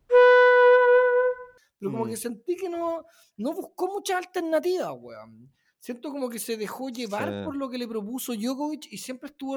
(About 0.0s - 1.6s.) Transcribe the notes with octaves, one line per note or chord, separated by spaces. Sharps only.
B4